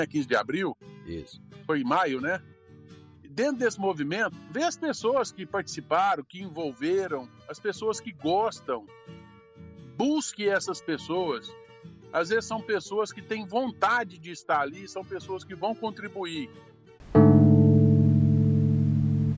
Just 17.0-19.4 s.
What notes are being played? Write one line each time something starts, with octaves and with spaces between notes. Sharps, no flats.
G#2 D3 A3